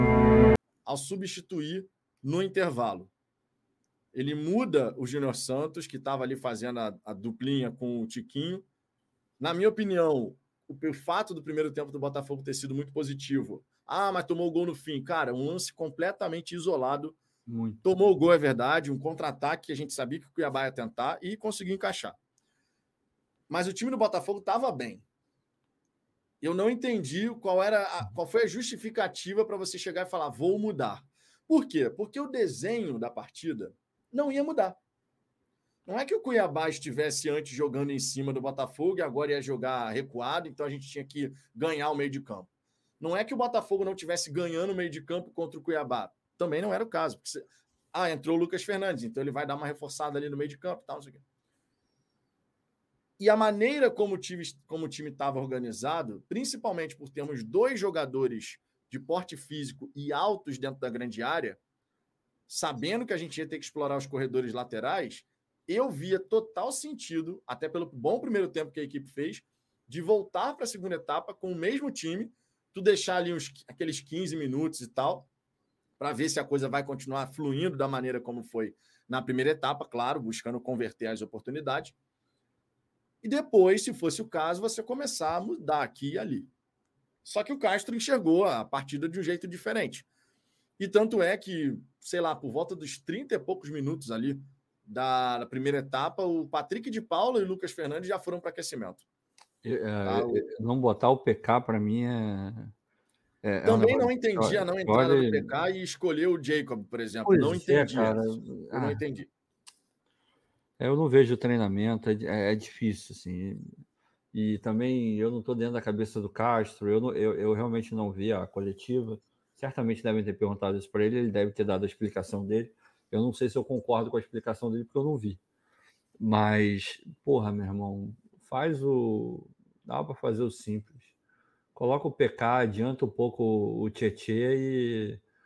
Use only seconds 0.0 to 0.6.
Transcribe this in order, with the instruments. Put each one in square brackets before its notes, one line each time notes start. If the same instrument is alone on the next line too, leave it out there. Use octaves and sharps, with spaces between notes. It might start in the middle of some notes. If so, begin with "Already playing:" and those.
Already playing: [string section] C#2 B2 A3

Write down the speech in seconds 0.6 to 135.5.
ao substituir no intervalo. Ele muda o Júnior Santos, que estava ali fazendo a, a, duplinha com o Tiquinho. Na minha opinião, o, o fato do primeiro tempo do Botafogo ter sido muito positivo ah, mas tomou o gol no fim. Cara, um lance completamente isolado. Muito. Tomou o gol, é verdade. Um contra-ataque que a gente sabia que o Cuiabá ia tentar e conseguiu encaixar. Mas o time do Botafogo estava bem. Eu não entendi qual era a, qual foi a justificativa para você chegar e falar vou mudar. Por quê? Porque o desenho da partida não ia mudar. Não é que o Cuiabá estivesse antes jogando em cima do Botafogo e agora ia jogar recuado, então a gente tinha que ganhar o meio de campo. Não é que o Botafogo não tivesse ganhando o meio de campo contra o Cuiabá. Também não era o caso. Porque, ah, entrou o Lucas Fernandes, então ele vai dar uma reforçada ali no meio de campo e tal, não sei o quê. E a maneira como o time como o time estava organizado, principalmente por termos dois jogadores de porte físico e altos dentro da grande área, sabendo que a gente ia ter que explorar os corredores laterais, eu via total sentido, até pelo bom primeiro tempo que a equipe fez, de voltar para a segunda etapa com o mesmo time tu deixar ali uns, aqueles 15 minutos e tal, para ver se a coisa vai continuar fluindo da maneira como foi na primeira etapa, claro, buscando converter as oportunidades. E depois, se fosse o caso, você começar a mudar aqui e ali. Só que o Castro enxergou a partida de um jeito diferente. E tanto é que, sei lá, por volta dos 30 e poucos minutos ali da, primeira etapa, o Patrick de Paula e o Lucas Fernandes já foram para aquecimento. É, tá, não botar o PK para mim é. É, é Também um não entendi a não entrada do PK e escolheu o Jacob, por exemplo. Pois não é, entendi. É. Eu ah, não entendi. Eu não vejo o treinamento, é, é difícil, assim. E também eu não estou dentro da cabeça do Castro, eu, não, eu, eu realmente não vi a coletiva. Certamente devem ter perguntado isso para ele, ele deve ter dado a explicação dele. Eu não sei se eu concordo com a explicação dele, porque eu não vi. Mas, porra, meu irmão, faz o. Dá para fazer o simples. Coloca o PK, adianta um pouco o Tietê e,